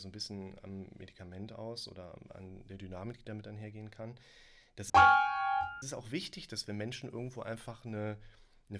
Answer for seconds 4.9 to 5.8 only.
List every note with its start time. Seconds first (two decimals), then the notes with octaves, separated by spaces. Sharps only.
4.94 G5 G#5 C#6 F6